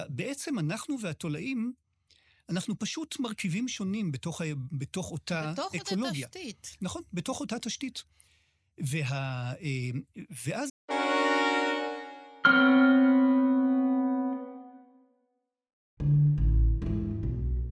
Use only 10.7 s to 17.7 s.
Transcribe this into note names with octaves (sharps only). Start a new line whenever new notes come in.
C#4 D4 F#4 A#4
B3 C4 C#5 C6 F6
D3
A1
E2 G#2
B1